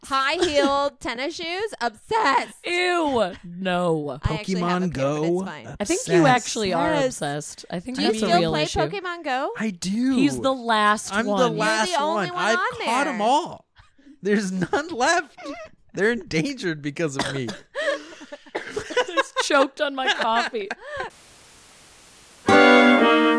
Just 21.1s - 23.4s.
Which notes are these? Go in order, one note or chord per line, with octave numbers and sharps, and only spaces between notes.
B3 D4 G4 C#5 F5
A#3 D#4